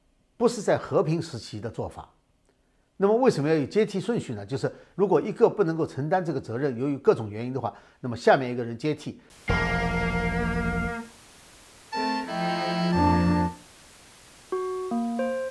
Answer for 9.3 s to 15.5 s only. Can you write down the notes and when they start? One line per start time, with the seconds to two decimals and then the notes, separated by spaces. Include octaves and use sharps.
9.49 E1 A#1 A#3
11.92 A3 C4 A#4 A5
12.28 F3 A3 D#4 E4 G5
12.92 F2 A#3 D4 A5
14.52 F#4
14.91 A#3
15.19 C5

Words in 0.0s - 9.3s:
不是在和平时期的做法。那么为什么要有阶梯顺序呢？就是如果一个不能够承担这个责任，由于各种原因的话，那么下面一个人接替。